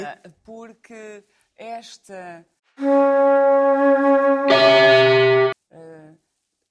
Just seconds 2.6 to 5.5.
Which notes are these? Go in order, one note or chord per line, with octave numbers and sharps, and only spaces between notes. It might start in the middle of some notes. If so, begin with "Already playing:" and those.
C#4
G4 E5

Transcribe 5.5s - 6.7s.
Uh,